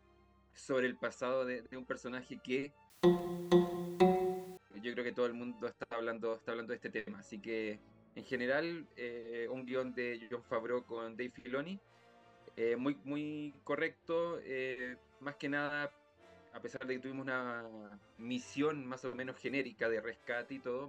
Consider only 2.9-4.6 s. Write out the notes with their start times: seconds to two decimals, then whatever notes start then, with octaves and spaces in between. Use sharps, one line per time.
3.04 F3
3.52 F3
4.00 F#3